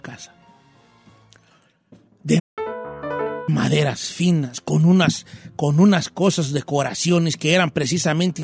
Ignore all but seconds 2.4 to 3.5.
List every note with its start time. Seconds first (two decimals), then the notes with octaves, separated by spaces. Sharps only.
2.58 A4
2.66 A3 B4
2.84 D2
3.03 D3 D5
3.10 B4
3.19 A3 A4
3.26 B4